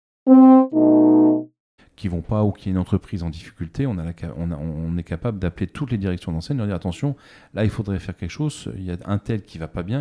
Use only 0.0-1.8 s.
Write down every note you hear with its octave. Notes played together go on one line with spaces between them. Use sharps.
C4
B2 A3 D#4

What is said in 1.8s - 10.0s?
qui vont pas ou qu'il y a une entreprise en difficulté. On, a on, est capable d'appeler toutes les directions d'enseignes, leur dire attention, là il faudrait faire quelque chose, il y a un tel qui va pas bien,